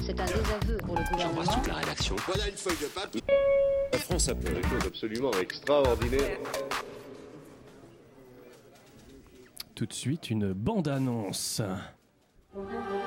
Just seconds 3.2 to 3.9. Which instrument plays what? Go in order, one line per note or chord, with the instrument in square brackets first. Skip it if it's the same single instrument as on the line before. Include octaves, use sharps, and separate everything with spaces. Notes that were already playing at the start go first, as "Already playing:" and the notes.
[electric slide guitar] C#5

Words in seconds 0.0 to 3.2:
C'est un désaveu pour le gouvernement. la rédaction. Voilà une feuille de papier.